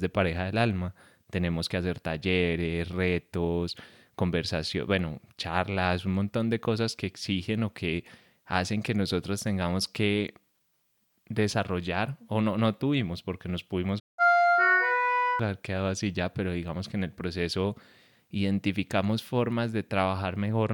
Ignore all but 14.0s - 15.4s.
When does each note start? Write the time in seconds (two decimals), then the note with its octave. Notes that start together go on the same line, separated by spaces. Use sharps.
14.20 F5
14.59 F#4
14.82 B4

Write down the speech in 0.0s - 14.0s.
de pareja del alma. Tenemos que hacer talleres, retos, conversación, bueno, charlas, un montón de cosas que exigen o que hacen que nosotros tengamos que desarrollar, o no, no tuvimos, porque nos pudimos